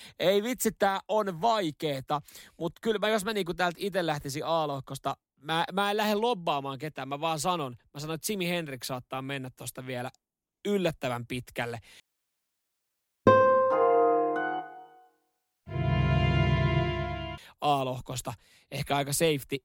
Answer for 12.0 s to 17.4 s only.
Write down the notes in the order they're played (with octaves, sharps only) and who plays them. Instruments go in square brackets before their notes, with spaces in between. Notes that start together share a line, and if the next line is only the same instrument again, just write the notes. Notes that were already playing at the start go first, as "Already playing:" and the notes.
[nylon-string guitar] C5
[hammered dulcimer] D#3 F4 G#4
F#5
[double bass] G1 C#2 [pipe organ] C3 D#3 [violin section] E4 F4 F5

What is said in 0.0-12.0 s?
Ei vitsi, tää on vaikeeta, mutta kyllä mä, jos mä niinku täältä itse lähtisin A-lohkosta Mä, mä en lähde lobbaamaan ketään, mä vaan sanon. Mä sanon, että Jimi Hendrix saattaa mennä tuosta vielä yllättävän pitkälle